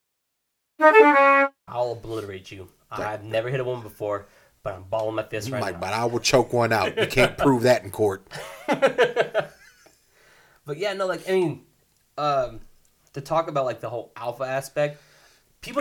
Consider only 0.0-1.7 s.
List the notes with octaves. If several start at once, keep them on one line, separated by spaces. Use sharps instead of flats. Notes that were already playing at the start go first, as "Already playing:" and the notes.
D#4
A4
D4
C#4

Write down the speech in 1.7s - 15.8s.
I'll obliterate you. I've never hit a woman before, but I'm balling my fist right like, now. but I will choke one out. You can't prove that in court. But yeah, no, like I mean, um, to talk about like the whole alpha aspect, people